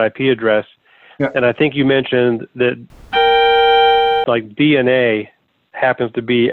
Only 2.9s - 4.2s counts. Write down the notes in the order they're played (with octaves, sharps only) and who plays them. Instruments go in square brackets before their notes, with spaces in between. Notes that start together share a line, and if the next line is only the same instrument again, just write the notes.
[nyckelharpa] A#4 G5